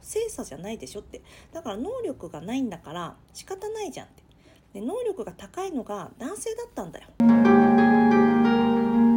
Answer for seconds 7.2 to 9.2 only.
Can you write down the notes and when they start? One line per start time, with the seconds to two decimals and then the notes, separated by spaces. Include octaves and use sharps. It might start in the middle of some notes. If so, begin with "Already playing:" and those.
Already playing: D#3 A#3 C#5
7.29 G#2
7.45 G#2 G4
7.61 G#2
7.78 G#2 G#4
7.94 G#2
8.10 G#2 G4
8.28 A#3
8.44 G#2 A#4
8.61 G#2
8.76 G#2
8.93 A#3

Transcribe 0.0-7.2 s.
精査じゃないでしょって。だから能力がないんだから仕方ないじゃんって。で能力が高いのが男性だったんだよ。